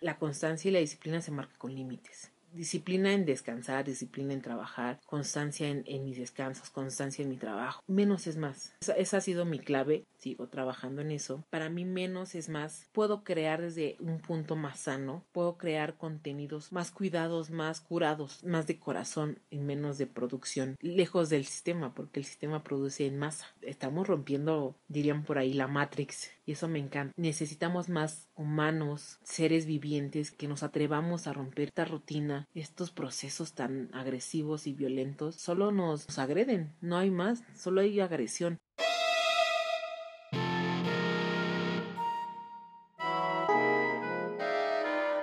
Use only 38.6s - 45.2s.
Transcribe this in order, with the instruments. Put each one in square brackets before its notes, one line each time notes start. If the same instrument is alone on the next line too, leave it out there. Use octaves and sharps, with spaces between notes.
[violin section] E5 F5 D#6
[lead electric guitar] C3 F3 [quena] A4
[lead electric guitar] F3 G#3 [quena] A#4
[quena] A#5
[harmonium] E3 F#3 F#4 [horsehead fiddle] E4 B5 [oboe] E5
[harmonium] C3 D#4 [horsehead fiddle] A#3 [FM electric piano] G#4 [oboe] B5
[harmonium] F3 G#3 [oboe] B4
[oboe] D#4 [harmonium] D5 G5 [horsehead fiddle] E5 F5
[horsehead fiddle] D#4 B4 [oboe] F4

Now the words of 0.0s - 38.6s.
La constancia y la disciplina se marcan con límites disciplina en descansar, disciplina en trabajar, constancia en, mis descansos, constancia en mi trabajo. Menos es más. Esa, ha sido mi clave. Sigo trabajando en eso. Para mí menos es más. Puedo crear desde un punto más sano. Puedo crear contenidos más cuidados, más curados, más de corazón y menos de producción. Lejos del sistema, porque el sistema produce en masa. Estamos rompiendo, dirían por ahí, la Matrix. Y eso me encanta. Necesitamos más humanos, seres vivientes, que nos atrevamos a romper esta rutina estos procesos tan agresivos y violentos solo nos, agreden, no hay más, solo hay agresión.